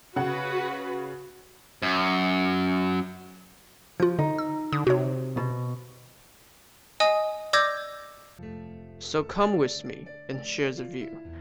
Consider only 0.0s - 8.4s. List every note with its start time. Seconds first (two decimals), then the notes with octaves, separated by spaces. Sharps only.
0.16 C#3 F#4 B4 F#5 F#6
1.82 F#2
4.00 F3 F4 G6
4.19 D3 D#4
4.38 E6
4.72 D3 D#6
4.87 C3 F#4 C#5
5.37 B2
7.00 D#5 G#5 D#6
7.53 D5 D6 E6 G6 G#6 A#6